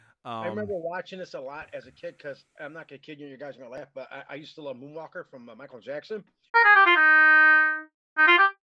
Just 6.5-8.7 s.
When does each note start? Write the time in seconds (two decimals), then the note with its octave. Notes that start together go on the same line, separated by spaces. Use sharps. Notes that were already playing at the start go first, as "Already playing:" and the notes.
6.55 A#4
6.64 G#4
6.75 G4
6.86 F4
6.96 D#4
8.18 D#4
8.27 F4
8.38 G4